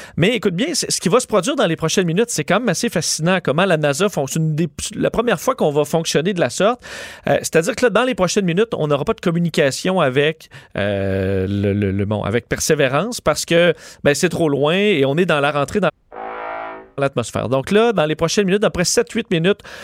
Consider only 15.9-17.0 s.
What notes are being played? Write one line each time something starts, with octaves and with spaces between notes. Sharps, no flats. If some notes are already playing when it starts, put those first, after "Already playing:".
A1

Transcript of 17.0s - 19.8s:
l'atmosphère. Donc là, dans les prochaines minutes, après 7-8 minutes,